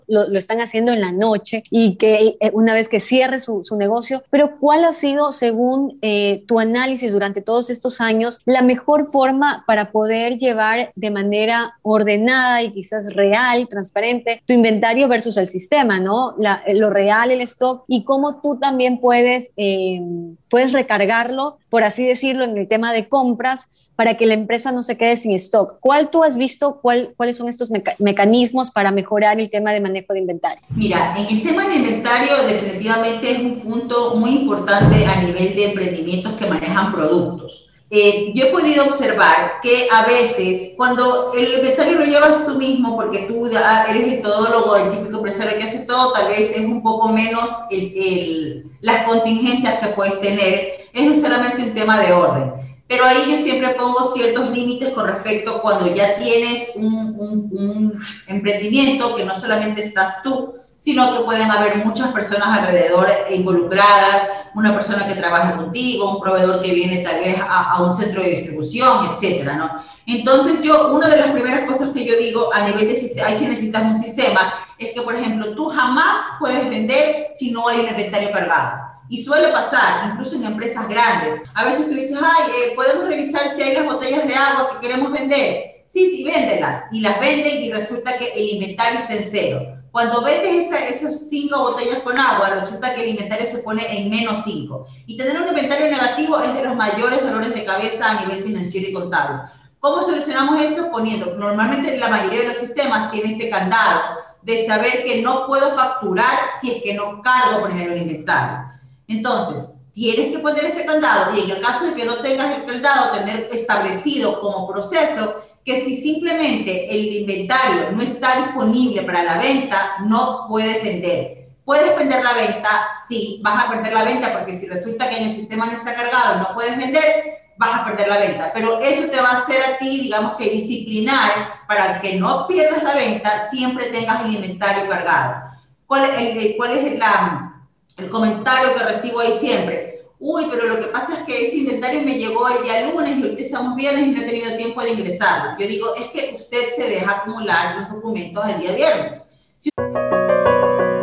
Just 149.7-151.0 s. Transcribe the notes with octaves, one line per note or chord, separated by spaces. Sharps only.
B2 B4 C#5
C#5 D#5
F#3 C#5 D#5
C5 D5
B2 B4 C#5
B4 C#5
F#3 B4 C#5